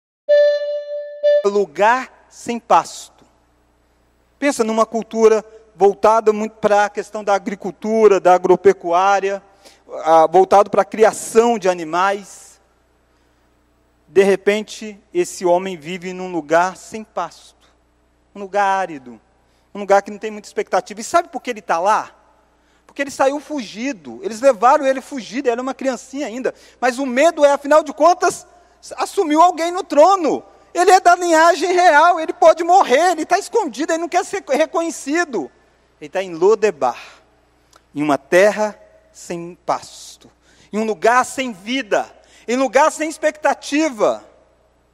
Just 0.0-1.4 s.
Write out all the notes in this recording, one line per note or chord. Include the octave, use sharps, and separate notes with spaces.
D5
D5